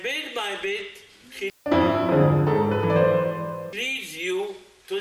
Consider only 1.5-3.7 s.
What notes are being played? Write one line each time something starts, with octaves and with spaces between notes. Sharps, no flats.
D4
F2 E4
D3 F3 G#4
G#2 A4
B4
E3
D5
C5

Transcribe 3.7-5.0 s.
leads you to